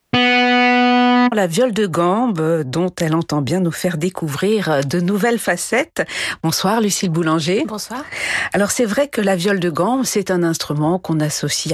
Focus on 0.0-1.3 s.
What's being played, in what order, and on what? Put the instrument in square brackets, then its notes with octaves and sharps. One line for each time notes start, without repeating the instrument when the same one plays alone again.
[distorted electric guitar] B3